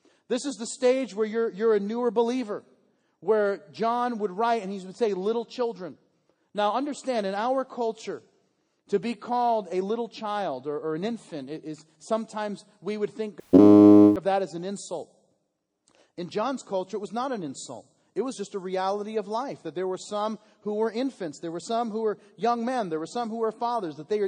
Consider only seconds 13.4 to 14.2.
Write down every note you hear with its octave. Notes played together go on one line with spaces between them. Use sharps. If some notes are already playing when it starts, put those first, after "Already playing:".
F#2
G#2